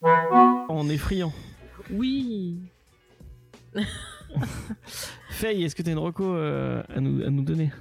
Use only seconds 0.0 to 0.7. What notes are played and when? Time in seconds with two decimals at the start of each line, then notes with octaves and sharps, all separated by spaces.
0.04 E3
0.31 B3 F#4